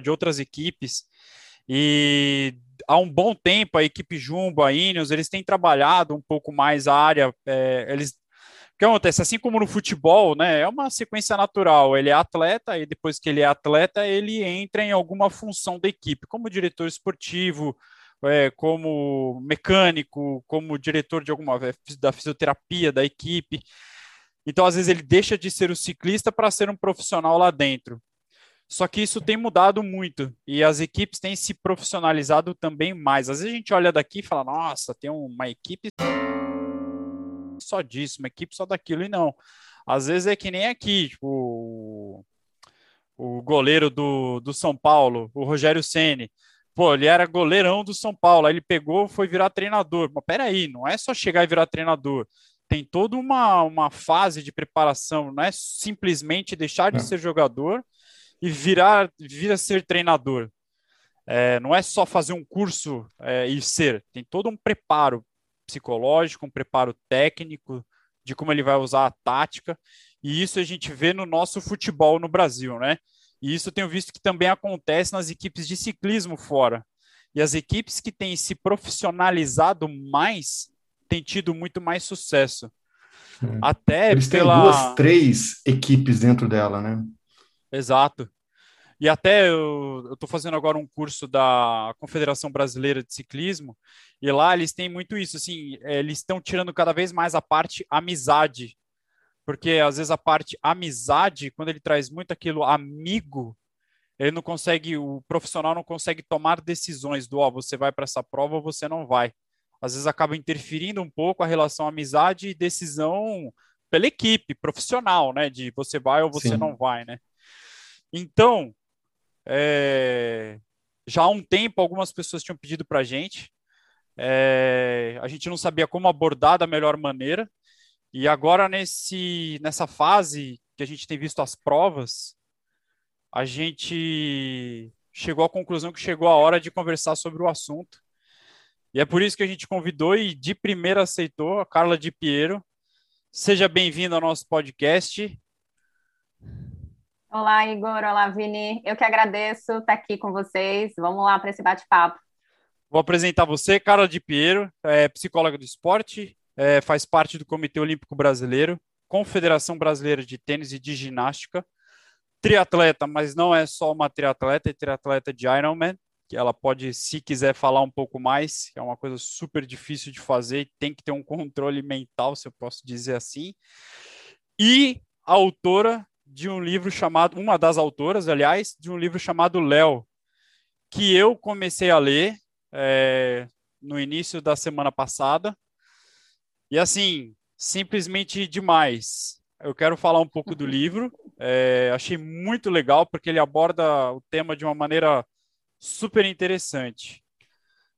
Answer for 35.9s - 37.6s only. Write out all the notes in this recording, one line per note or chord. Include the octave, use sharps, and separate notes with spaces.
F2 A3 C4 C#4 D5 A#5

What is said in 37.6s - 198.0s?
só disso, uma equipe só daquilo, e não. Às vezes é que nem aqui, tipo, o, o goleiro do, do São Paulo, o Rogério Ceni. Pô, ele era goleirão do São Paulo, aí ele pegou, foi virar treinador. Mas peraí, não é só chegar e virar treinador. Tem toda uma, uma fase de preparação, não é simplesmente deixar de é. ser jogador e virar vir a ser treinador. É, não é só fazer um curso é, e ser, tem todo um preparo psicológico, um preparo técnico de como ele vai usar a tática, e isso a gente vê no nosso futebol no Brasil, né? E isso eu tenho visto que também acontece nas equipes de ciclismo fora. E as equipes que têm se profissionalizado mais têm tido muito mais sucesso. Até Eles pela... têm duas, três equipes dentro dela, né? Exato. E até eu estou fazendo agora um curso da Confederação Brasileira de Ciclismo, e lá eles têm muito isso, assim, é, eles estão tirando cada vez mais a parte amizade, porque às vezes a parte amizade, quando ele traz muito aquilo amigo, ele não consegue, o profissional não consegue tomar decisões do, ó, oh, você vai para essa prova ou você não vai. Às vezes acaba interferindo um pouco a relação amizade e decisão pela equipe profissional, né, de você vai ou você Sim. não vai, né. Então, é, já há um tempo, algumas pessoas tinham pedido para a gente. É, a gente não sabia como abordar da melhor maneira. E agora, nesse, nessa fase que a gente tem visto as provas, a gente chegou à conclusão que chegou a hora de conversar sobre o assunto. E é por isso que a gente convidou e de primeira aceitou a Carla Di Piero. Seja bem-vinda ao nosso podcast. Olá, Igor. Olá, Vini. Eu que agradeço estar aqui com vocês. Vamos lá para esse bate-papo. Vou apresentar você, Carla de Piero, é psicóloga do esporte, é, faz parte do Comitê Olímpico Brasileiro, Confederação Brasileira de Tênis e de Ginástica, triatleta, mas não é só uma triatleta, é triatleta de Ironman, que ela pode, se quiser falar um pouco mais, é uma coisa super difícil de fazer, tem que ter um controle mental, se eu posso dizer assim, e autora de um livro chamado, uma das autoras, aliás, de um livro chamado Léo, que eu comecei a ler é, no início da semana passada. E assim, simplesmente demais. Eu quero falar um pouco do livro. É, achei muito legal porque ele aborda o tema de uma maneira super interessante.